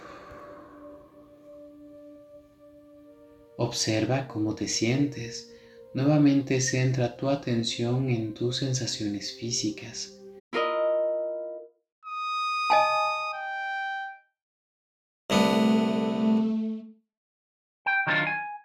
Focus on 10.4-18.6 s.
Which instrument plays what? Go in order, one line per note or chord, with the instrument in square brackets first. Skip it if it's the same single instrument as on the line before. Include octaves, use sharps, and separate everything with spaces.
[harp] E4 F4 A#4 D#5
[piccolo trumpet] D#6
[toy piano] D#5 G#5 A5
[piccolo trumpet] G5
[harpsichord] C2 D3 B3 [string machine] A3
[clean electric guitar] G5
D#3 F#3 G3 C4 D4 F4
G#5